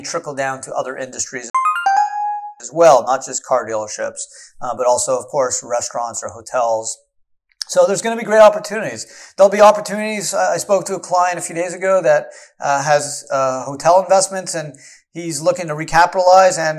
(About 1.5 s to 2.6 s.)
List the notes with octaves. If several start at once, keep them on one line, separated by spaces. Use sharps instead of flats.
C6
D#6
F6
G5
G#5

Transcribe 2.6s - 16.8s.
as well, not just car dealerships, uh, but also, of course, restaurants or hotels so there's going to be great opportunities. There'll be opportunities. I spoke to a client a few days ago that uh, has uh, hotel investments and he's looking to recapitalize and